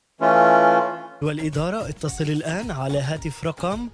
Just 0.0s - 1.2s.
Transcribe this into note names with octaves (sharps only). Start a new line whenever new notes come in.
E3 A3 C#4 F4